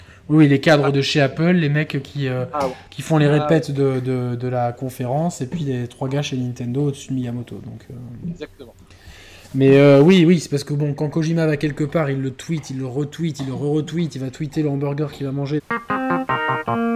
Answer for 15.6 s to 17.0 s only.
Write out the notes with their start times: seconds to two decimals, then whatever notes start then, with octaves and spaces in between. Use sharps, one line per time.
15.71 A#3
15.90 G#3 C4
16.10 F3
16.29 C3 D#4 A#4
16.48 C3
16.68 A#2 A#3